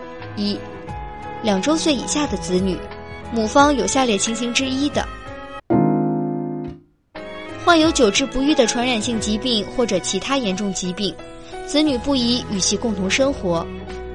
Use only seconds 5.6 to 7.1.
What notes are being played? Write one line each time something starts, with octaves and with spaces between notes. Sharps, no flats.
D#3 G#3 C4 D4 D#4 F4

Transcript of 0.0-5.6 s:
一，两周岁以下的子女，母方有下列情形之一的：